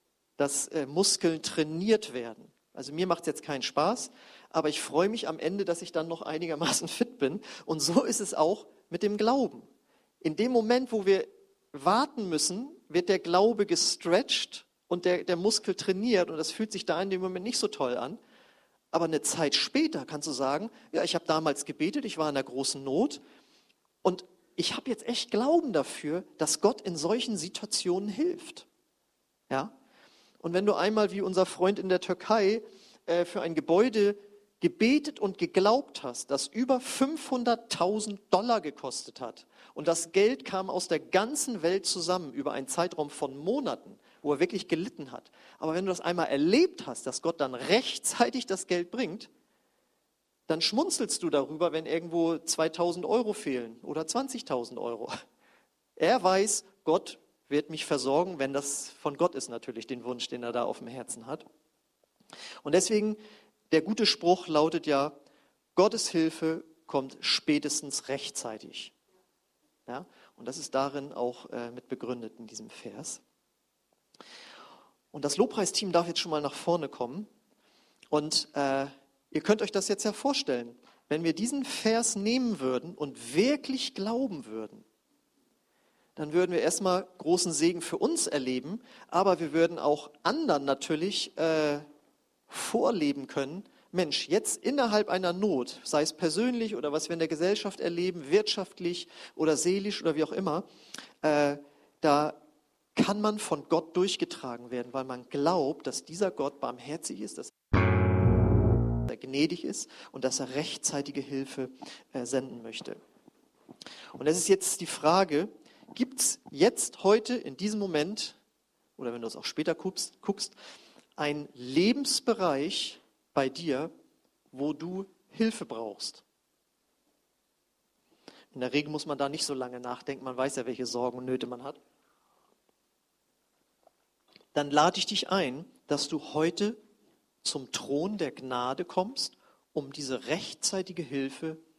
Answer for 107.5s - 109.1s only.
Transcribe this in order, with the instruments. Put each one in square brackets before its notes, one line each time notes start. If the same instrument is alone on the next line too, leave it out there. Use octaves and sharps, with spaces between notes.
[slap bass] F#2 A2
[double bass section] A#1